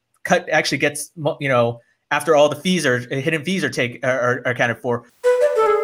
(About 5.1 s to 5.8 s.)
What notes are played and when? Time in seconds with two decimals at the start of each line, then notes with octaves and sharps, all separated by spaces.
5.24 B4
5.41 D5
5.56 A4
5.66 G#4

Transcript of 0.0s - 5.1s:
cut actually gets, you know, after all the fees are hidden fees are take are, are accounted for?